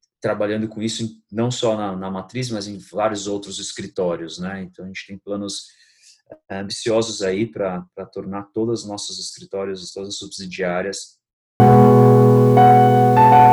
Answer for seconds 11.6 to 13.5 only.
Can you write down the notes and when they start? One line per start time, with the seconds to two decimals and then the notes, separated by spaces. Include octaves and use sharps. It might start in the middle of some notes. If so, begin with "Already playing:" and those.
Already playing: B2 G#3 F#5
12.57 F#5
13.17 A5
13.32 F#5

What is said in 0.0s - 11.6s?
trabalhando com isso não só na, na, matriz, mas em vários outros escritórios. Né? Então, a gente tem planos é, ambiciosos aí para tornar todos os nossos escritórios, todas as subsidiárias,